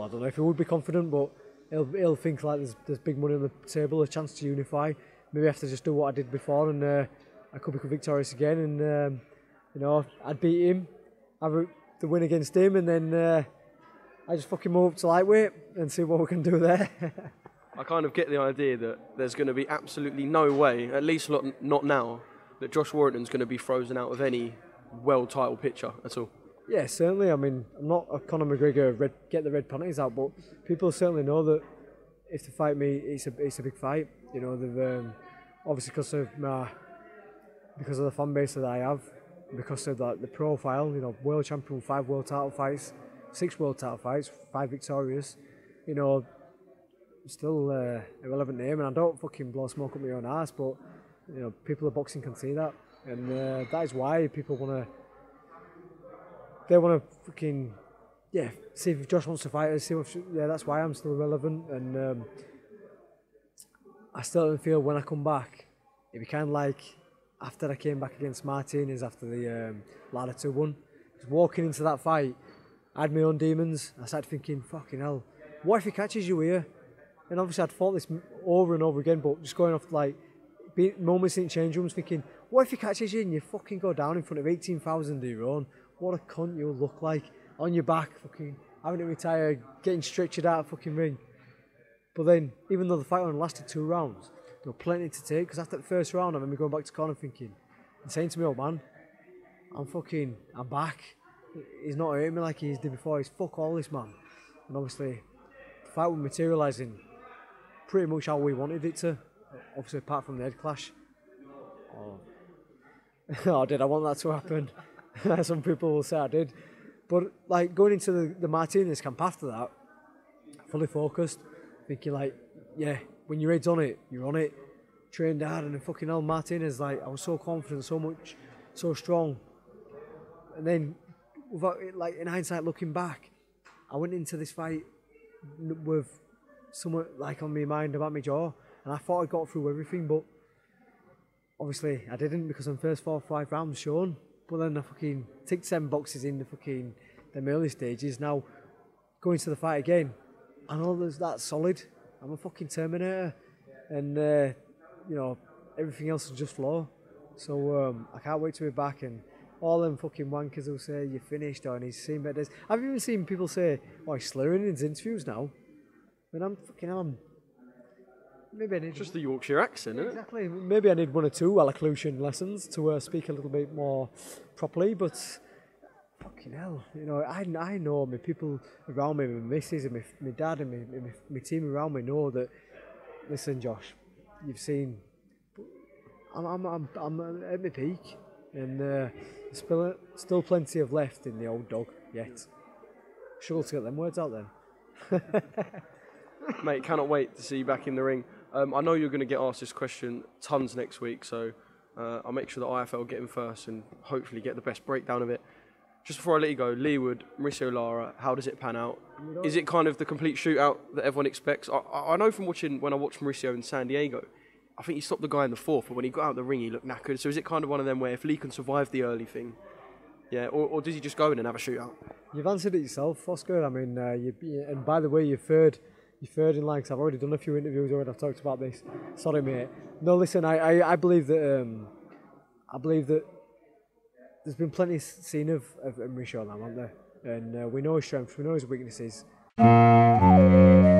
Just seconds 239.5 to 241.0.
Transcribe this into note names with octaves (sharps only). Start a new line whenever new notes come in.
A#2 F5
F#5
F#2 A5
F#5
C#5
C5
C5
D#5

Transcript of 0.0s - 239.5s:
I don't know if he would be confident, but he'll he'll think like there's there's big money on the table, a chance to unify. Maybe I have to just do what I did before, and uh, I could become victorious again. And um, you know, I'd beat him, have the win against him, and then uh, I just fucking move up to lightweight and see what we can do there. I kind of get the idea that there's going to be absolutely no way, at least not, not now, that Josh Warrington's going to be frozen out of any world title picture at all. Yeah, certainly. I mean, I'm not a Conor McGregor red, get the red panties out, but people certainly know that if they fight me, it's a it's a big fight. You know, they've um, obviously because of my because of the fan base that I have, because of the, the profile. You know, world champion, five world title fights, six world title fights, five victorious. You know, still uh, a relevant name, and I don't fucking blow smoke up my own ass, but you know, people of boxing can see that, and uh, that is why people want to. They want to fucking yeah, see if Josh wants to fight us. See if yeah, that's why I'm still relevant, and um, I still don't feel when I come back, it'd be kind of like after I came back against Martinez after the um, Lara 2 1. Walking into that fight, I had my own demons. I started thinking, fucking hell, what if he catches you here? And obviously, I'd fought this over and over again, but just going off like being, moments in change rooms, thinking, what if he catches you and you fucking go down in front of 18,000 of your own? What a cunt you'll look like on your back, fucking having to retire, getting stretchered out of fucking ring. But then, even though the fight only lasted two rounds, there were plenty to take. Because after the first round, I remember going back to corner thinking, and saying to me, old man, I'm fucking, I'm back. He's not hurting me like he did before. He's fuck all this man. And obviously, the fight was materialising pretty much how we wanted it to. Obviously, apart from the head clash. Oh, oh did I want that to happen? Some people will say I did. But like going into the, the Martinez camp after that, fully focused, thinking like, yeah, when your head's on it, you're on it. Trained hard and fucking hell, Martinez, like I was so confident, so much, so strong. And then, without like in hindsight, looking back, I went into this fight with somewhat like on my mind about my jaw, and I thought I got through everything, but obviously I didn't because I'm first four or five rounds shown. But then I fucking ticked seven boxes in the fucking them early stages. Now going to the fight again, I know there's that solid. I'm a fucking Terminator, and uh, you know everything else will just flow. So um, I can't wait to be back and all them fucking wankers will say you're finished or he's seen better days. I've even seen people say, "Oh, he's slurring in his interviews now." And I'm fucking I'm maybe I need just the Yorkshire accent, isn't exactly. Maybe I need one or two elocution lessons to uh, speak a little bit more properly. But fucking hell, you know, I, I know my people around me, my missus and my, my dad and my, my, my team around me know that. Listen, Josh, you've seen. I'm I'm I'm, I'm at my peak, and uh, still still plenty of left in the old dog yet. Struggle to get them words out then. Mate, cannot wait to see you back in the ring. Um, I know you're going to get asked this question tons next week, so uh, I'll make sure that IFL get in first and hopefully get the best breakdown of it. Just before I let you go, Leigh Wood, Mauricio Lara, how does it pan out? Is it kind of the complete shootout that everyone expects? I, I know from watching when I watched Mauricio in San Diego, I think he stopped the guy in the fourth, but when he got out the ring, he looked knackered. So is it kind of one of them where if Leigh can survive the early thing, yeah, or, or does he just go in and have a shootout? You've answered it yourself, Oscar. I mean, uh, you, and by the way, your third, your third in line, because I've already done a few interviews already. I've talked about this. Sorry, mate. No, listen, I, I, I believe that, um, I believe that there's been plenty seen of, of Mauricio Lara, haven't there? And uh, we know his strengths, we know his weaknesses.